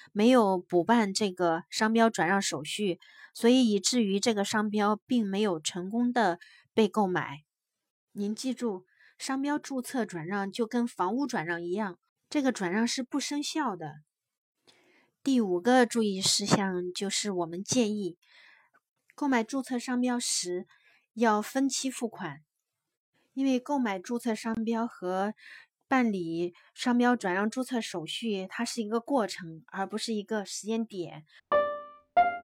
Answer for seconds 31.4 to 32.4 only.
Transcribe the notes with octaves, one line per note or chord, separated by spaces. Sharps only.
D5
F5